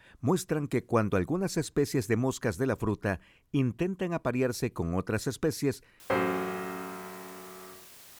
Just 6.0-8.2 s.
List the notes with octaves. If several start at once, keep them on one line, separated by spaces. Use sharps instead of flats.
A1 F#2 C5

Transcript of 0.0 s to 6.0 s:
muestran que cuando algunas especies de moscas de la fruta intentan aparearse con otras especies,